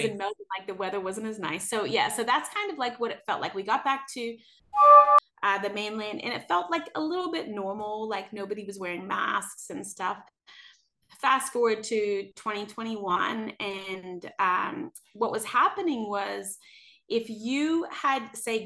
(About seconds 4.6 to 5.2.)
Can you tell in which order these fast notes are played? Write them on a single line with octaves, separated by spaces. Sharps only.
G#5 D6 D5